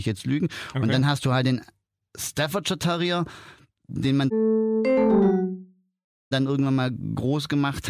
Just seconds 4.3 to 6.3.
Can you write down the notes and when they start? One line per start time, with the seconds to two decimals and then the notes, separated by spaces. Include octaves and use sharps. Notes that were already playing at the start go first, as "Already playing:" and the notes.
Already playing: A3 A4
4.85 C4 C5
4.97 A3 A4
5.10 G3 G4
5.22 F#3 F#4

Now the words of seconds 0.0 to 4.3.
ich jetzt lügen. Und Okay. dann hast du halt den Staffordshire Terrier, den man